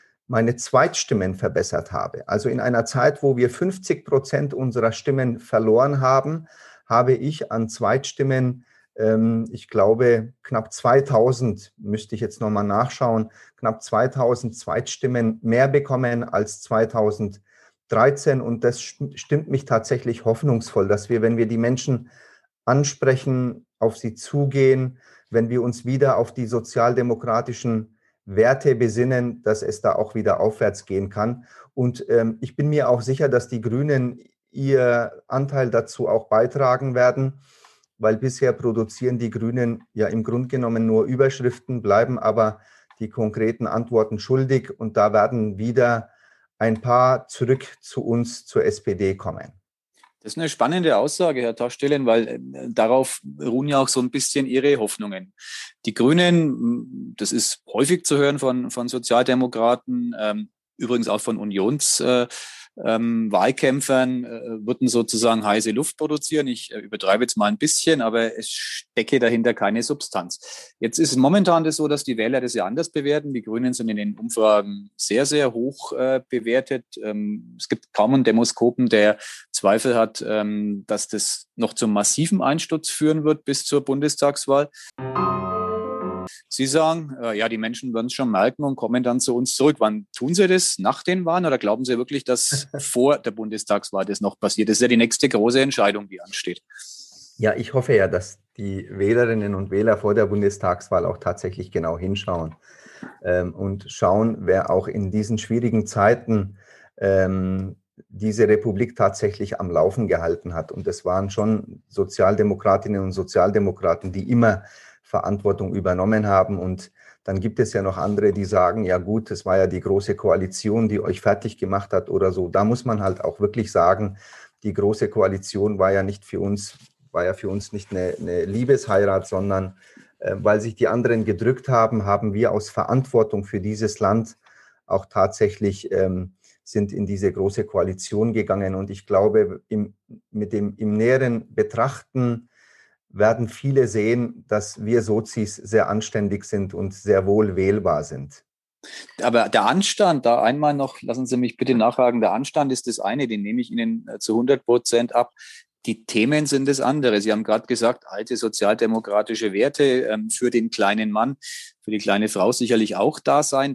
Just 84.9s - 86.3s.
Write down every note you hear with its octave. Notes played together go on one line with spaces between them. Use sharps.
C3
F#2 C6 D#6
F#2
A3
A3
C4
F#2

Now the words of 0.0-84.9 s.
meine Zweitstimmen verbessert habe. Also in einer Zeit, wo wir 50 Prozent unserer Stimmen verloren haben, habe ich an Zweitstimmen, ähm, ich glaube, knapp 2000, müsste ich jetzt nochmal nachschauen, knapp 2000 Zweitstimmen mehr bekommen als 2013. Und das stimmt mich tatsächlich hoffnungsvoll, dass wir, wenn wir die Menschen ansprechen, auf sie zugehen, wenn wir uns wieder auf die sozialdemokratischen Werte besinnen, dass es da auch wieder aufwärts gehen kann. Und ähm, ich bin mir auch sicher, dass die Grünen ihr Anteil dazu auch beitragen werden, weil bisher produzieren die Grünen ja im Grunde genommen nur Überschriften, bleiben aber die konkreten Antworten schuldig. Und da werden wieder ein paar zurück zu uns, zur SPD kommen. Das ist eine spannende Aussage, Herr Taschstellen, weil äh, darauf ruhen ja auch so ein bisschen Ihre Hoffnungen. Die Grünen, das ist häufig zu hören von, von Sozialdemokraten, ähm, übrigens auch von Unions. Äh, ähm, Wahlkämpfern äh, würden sozusagen heiße Luft produzieren. Ich äh, übertreibe jetzt mal ein bisschen, aber es stecke dahinter keine Substanz. Jetzt ist es momentan das so, dass die Wähler das ja anders bewerten. Die Grünen sind in den Umfragen sehr, sehr hoch äh, bewertet. Ähm, es gibt kaum einen Demoskopen, der Zweifel hat, ähm, dass das noch zum massiven Einsturz führen wird bis zur Bundestagswahl.